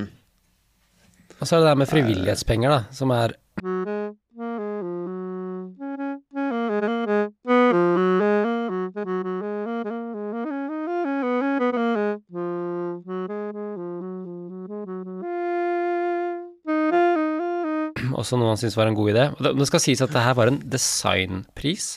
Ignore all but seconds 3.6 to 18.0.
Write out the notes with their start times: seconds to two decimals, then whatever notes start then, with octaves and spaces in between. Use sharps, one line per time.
3.61 F#3
3.85 G#3
4.34 A#3
4.58 G#3
4.82 F3
5.06 F#3
5.79 C#4
5.97 C#4
6.34 C#4
6.51 A#3
6.69 G#3
6.82 G#3
6.88 A#3
7.06 G#3
7.47 B3
7.72 F3
7.97 F#3
8.21 G#3
8.45 A#3
8.69 F#3
8.96 G#3
9.05 F#3
9.23 F#3
9.42 G#3
9.66 A#3
9.84 G#3
9.90 A#3
10.14 G#3
10.33 A#3
10.45 D#4
10.51 C#4
10.69 D#4
10.87 F4
11.05 C#4
11.23 B3
11.41 C#4
11.59 B3
11.73 B3
11.77 A#3
11.96 G#3
12.31 F3
13.05 F#3
13.28 G#3
13.53 G#3
13.77 F3
14.01 F#3
14.25 F3
14.49 F#3
14.68 G#3
14.86 F#3
15.04 F#3
15.22 F4
16.67 D#4
16.91 F4
17.16 D#4
17.40 F4
17.64 D#4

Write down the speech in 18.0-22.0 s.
også noe han syntes var en god idé. Og det, skal sies at det her var en designpris.